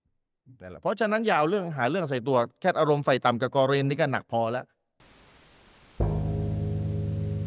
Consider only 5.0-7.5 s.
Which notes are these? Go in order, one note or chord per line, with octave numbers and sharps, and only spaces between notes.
G#1 E2 C#3